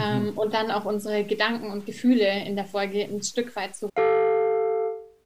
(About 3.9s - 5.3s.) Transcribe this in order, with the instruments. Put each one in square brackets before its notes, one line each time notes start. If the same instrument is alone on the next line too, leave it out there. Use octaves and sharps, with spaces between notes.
[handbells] G4 A4 F5